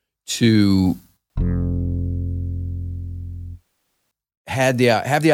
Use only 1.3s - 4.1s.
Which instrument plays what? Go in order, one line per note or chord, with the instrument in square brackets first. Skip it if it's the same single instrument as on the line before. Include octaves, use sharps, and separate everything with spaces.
[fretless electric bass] F1 F2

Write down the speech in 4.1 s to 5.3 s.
had the have the